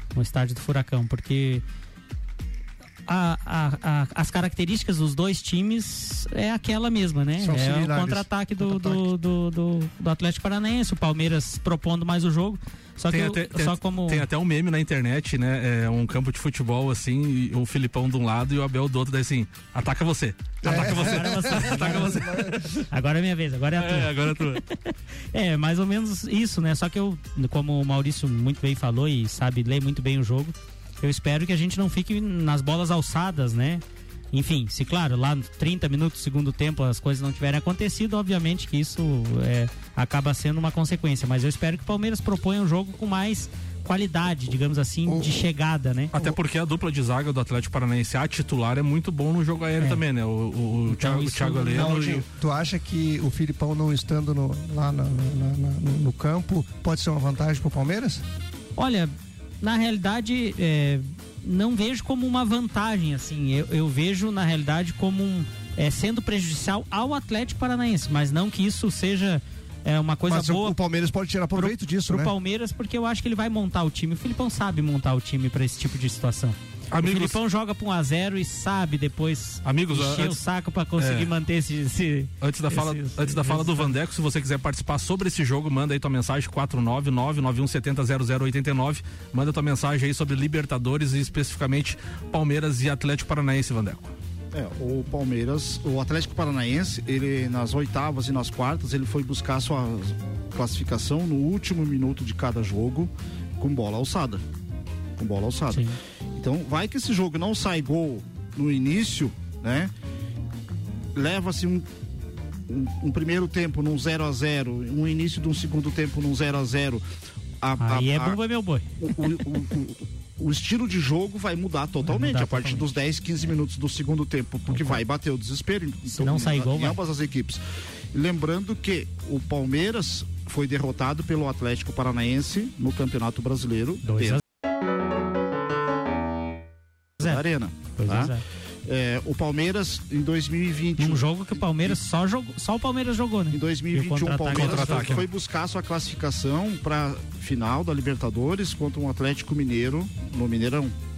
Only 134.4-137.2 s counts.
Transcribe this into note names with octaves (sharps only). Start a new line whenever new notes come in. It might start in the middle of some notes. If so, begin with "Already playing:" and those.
C#4 C#5 E5
F#3
B4 D5
E2
A4 C#5
F#3
C#4 B4
D3
D3
C#4
E2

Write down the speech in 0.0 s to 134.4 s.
no estádio do Furacão, porque a- a- a- as características dos dois times é aquela mesma, né? São é o contra-ataque do, do, do, do- do Atlético Paranaense, o Palmeiras propondo mais o jogo. Só que tem, eu- até, tem, só como tem até um meme na internet, né? É um campo de futebol assim, e o Filipão de um lado e o Abel do outro, daí assim, ataca você. Ataca você. Agora você. Ataca você. Agora é minha vez, agora é a tua. É, agora é tua. É, mais ou menos isso, né? Só que eu, como o Maurício muito bem falou e sabe ler muito bem o jogo, eu espero que a gente não fique nas bolas alçadas, né? Enfim, se claro, lá nos 30 minutos do segundo tempo as coisas não tiverem acontecido, obviamente que isso é, acaba sendo uma consequência. Mas eu espero que o Palmeiras proponha um jogo com mais qualidade, digamos assim, O- de chegada, né? Até porque a dupla de zaga do Atlético Paranaense, a titular, é muito bom no jogo aéreo É. também, né? O, o, o Então, Thiago, Thiago não- Não, e tu acha que o Filipão não estando no- lá na- na- na- na- no, no campo pode ser uma vantagem pro Palmeiras? Olha, na realidade, é, não vejo como uma vantagem, assim. Eu, eu vejo, na realidade, como um. é, sendo prejudicial ao Atlético Paranaense, mas não que isso seja é, uma coisa Mas o- boa o Palmeiras pode tirar proveito disso, pro né? Palmeiras, porque eu acho que ele vai montar o time. O Filipão sabe montar o time para esse tipo de situação. Amigos- o Filipão joga pra um a 0 e sabe depois Amigos, encher o antes- saco para conseguir é. manter esse, esse- Antes da fala, esse- antes da fala do. Vandeco, se você quiser participar sobre esse jogo, manda aí tua mensagem 49991700089. Manda tua mensagem aí sobre Libertadores e especificamente Palmeiras e Atlético Paranaense, Vandeco. É, o Palmeiras, o Atlético Paranaense, ele nas oitavas e nas quartas, ele foi buscar sua classificação no último minuto de cada jogo com bola alçada. Com bola alçada. Sim. Então, vai que esse jogo não sai gol no início, né? Leva-se um, um, um primeiro tempo num 0 a 0 um início de um segundo tempo num 0 a 0 a, Aí a- é a- bumba meu boi. o, o- o- o estilo de jogo vai mudar totalmente mudar a partir totalmente. dos 10, 15 minutos do segundo tempo, porque vai bater o desespero. Se não sair gol, em vai. ambas as equipes. Lembrando que o Palmeiras foi derrotado pelo Atlético Paranaense no Campeonato Brasileiro 2 a dentro